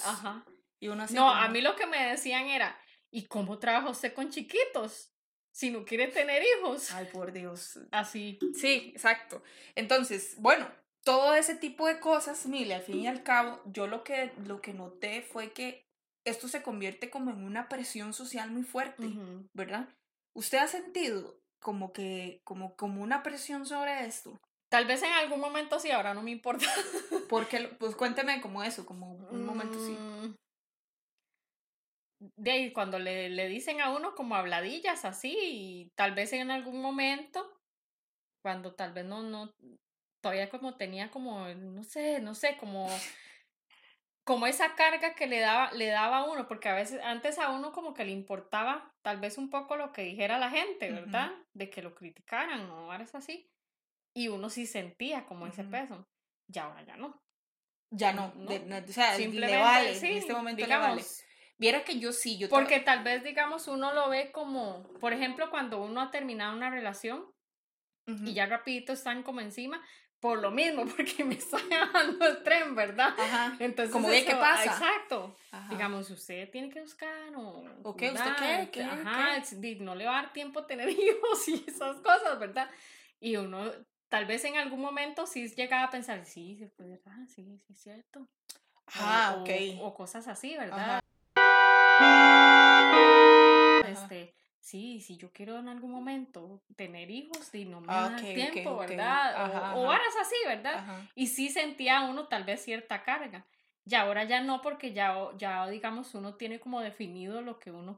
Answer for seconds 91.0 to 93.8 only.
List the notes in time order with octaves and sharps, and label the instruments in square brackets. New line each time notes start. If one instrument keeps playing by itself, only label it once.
[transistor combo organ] G4 B4 F#5
[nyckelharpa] C#4 F5
[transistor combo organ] D#4 B5 [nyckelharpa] A#4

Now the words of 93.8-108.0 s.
Ajá. Este, sí, si yo quiero en algún momento tener hijos y no me Ah, da tiempo, ok. ¿verdad? O- Ajá, o, varas así, ¿verdad? Ajá. Y sí sentía uno tal vez cierta carga. Y ahora ya no, porque ya, ya, digamos, uno tiene como definido lo que uno